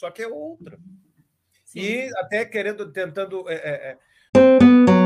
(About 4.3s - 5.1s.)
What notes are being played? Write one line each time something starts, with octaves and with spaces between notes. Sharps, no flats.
C4
B3
F#3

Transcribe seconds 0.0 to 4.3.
só que é outro. Sim. E até querendo, tentando é, é, é,